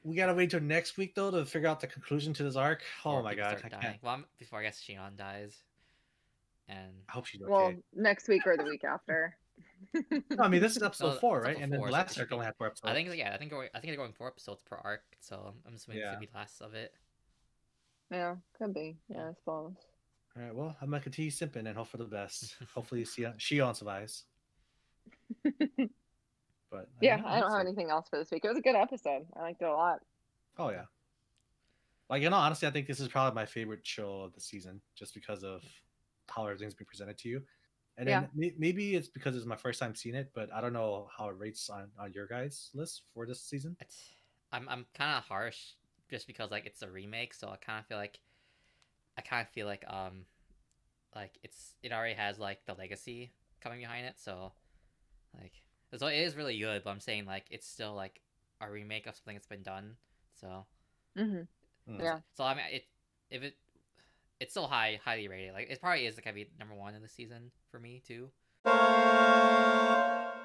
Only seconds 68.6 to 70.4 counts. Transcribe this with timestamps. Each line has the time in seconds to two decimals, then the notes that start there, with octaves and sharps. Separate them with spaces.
68.66 A3 A#3 A#4 C5 C#5 F5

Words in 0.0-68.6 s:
We gotta wait till next week though to figure out the conclusion to this arc. before Oh my god, I can't. dying. Well, I'm, before I guess Shion dies, and I hope she's okay. Well, next week or the week after. no, I mean this is episode No, four, right? episode And then four, the last it's arc only had four episodes. I think yeah, I think I think they're going four episodes per arc. So I'm assuming it's Yeah. gonna be less of it. Yeah, could be. Yeah, I suppose. All right, well, I'm gonna continue simping and hope for the best. Hopefully, Shion, Shion survives. But Yeah, mean, I don't have see. anything else for this week. It was a good episode. I liked it a lot. Oh yeah. Like you know, honestly, I think this is probably my favorite show of the season, just because of how everything's been presented to you. And then may- maybe it's because it's my first time seeing it, but I don't know how it rates on, on your guys' list for this season. It's, I'm I'm kind of harsh just because like it's a remake, so I kind of feel like I kind of feel like um like it's it already has like the legacy coming behind it, so like so it is really good, but I'm saying like it's still like a remake of something that's been done, so hmm Mm. Yeah. so I mean it if it it's still high highly rated like it probably is like gonna be number one in the season for me too,